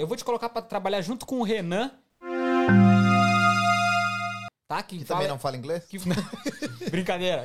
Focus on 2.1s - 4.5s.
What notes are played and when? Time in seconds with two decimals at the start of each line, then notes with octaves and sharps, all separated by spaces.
2.20 C4 F4
2.68 A2 G3 F5 D#6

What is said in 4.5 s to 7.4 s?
tá? Que, Que fala... também não fala inglês? que- Brincadeira.